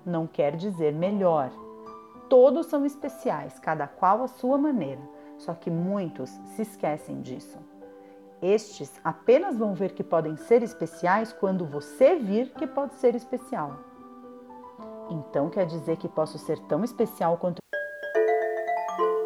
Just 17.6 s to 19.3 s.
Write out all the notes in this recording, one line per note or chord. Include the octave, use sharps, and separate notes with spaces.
D5
D5
F4 A4 C5 E5
F5
E5
E5
F5
A5
D6
F4 A4 C5 C6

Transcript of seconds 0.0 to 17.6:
não quer dizer melhor. Todos são especiais, cada qual à sua maneira, só que muitos se esquecem disso. Estes apenas vão ver que podem ser especiais quando você vir que pode ser especial. Então quer dizer que posso ser tão especial quanto